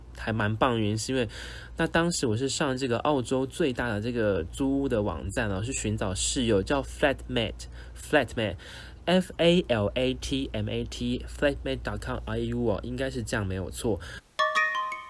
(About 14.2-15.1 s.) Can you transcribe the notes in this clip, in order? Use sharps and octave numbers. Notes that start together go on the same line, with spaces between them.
D#5 C#6 D6 A6
C#6 D#6 A6 A#6 D7 D#7
C6
C#7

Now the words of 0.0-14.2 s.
还蛮棒，原因是因为 那当时我是上这个澳洲最大的这个租屋的网站哦，是寻找室友，叫 Flatmate，Flatmate，F A L A T M A T，Flatmate.com.au 哦，应该是这样没有错。